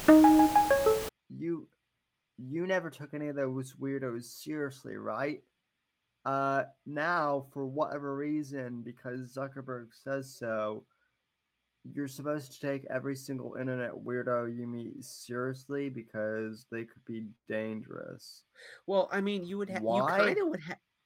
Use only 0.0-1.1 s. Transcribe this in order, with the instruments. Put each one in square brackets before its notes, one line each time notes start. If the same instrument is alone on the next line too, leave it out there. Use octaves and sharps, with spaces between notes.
[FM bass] D#4 [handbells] D#5
[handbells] G#5
G#5
G#5
C#5
A4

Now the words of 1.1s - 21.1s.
you you never took any of those weirdos seriously, right? Uh now for whatever reason, because Zuckerberg says so, you're supposed to take every single internet weirdo you meet seriously because they could be dangerous. Well, I mean, you would have you kind of would have.